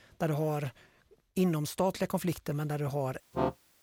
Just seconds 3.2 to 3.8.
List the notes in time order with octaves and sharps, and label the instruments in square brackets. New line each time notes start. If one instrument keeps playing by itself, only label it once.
[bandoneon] D2 C3 F3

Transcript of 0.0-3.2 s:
där du har inomstatliga konflikter men där du har